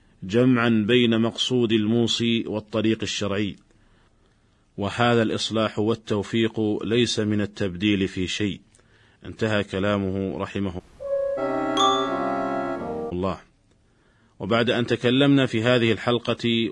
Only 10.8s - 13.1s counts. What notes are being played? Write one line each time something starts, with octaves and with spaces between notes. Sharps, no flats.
C5 C#5
C3 C#4 D#4 G4 E5
G4 C#6 D6
G3 F4
F2 D#3 G3 A#3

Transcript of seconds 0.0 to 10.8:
جمعا بين مقصود الموصي والطريق الشرعي. وهذا الإصلاح والتوفيق ليس من التبديل في شيء. انتهى كلامه رحمه